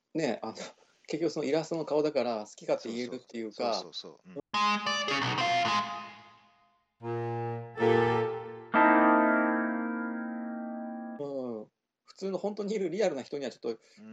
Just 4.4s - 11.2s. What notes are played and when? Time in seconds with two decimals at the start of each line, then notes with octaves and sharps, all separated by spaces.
4.54 G#3
4.86 D5
5.08 C#4 G#4
5.22 B1
5.38 C4 F5
5.65 A2 G#3
7.02 A#2
7.79 A#2 G4 A4
8.74 A#3 C4 D#4 E4 A5